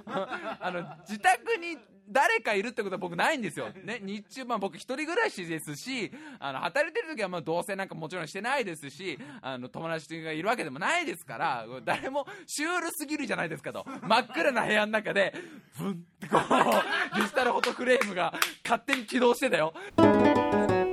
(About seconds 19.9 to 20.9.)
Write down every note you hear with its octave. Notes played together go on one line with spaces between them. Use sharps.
E4
G#3 D4
C#4
B3
D4
B3 D4
G#3
F#3 F#4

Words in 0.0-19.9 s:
あの、自宅に誰かいるってことは僕ないんですよ。ね、日中、まあ僕一人暮らしですし、あの、働いてる時はまあ同棲なんかもちろんしてないですし、あの、友達がいるわけでもないですから、誰もシュールすぎるじゃないですかと。真っ暗な部屋の中で、ブンってこう、デジタルフォトフレームが勝手に起動してたよ。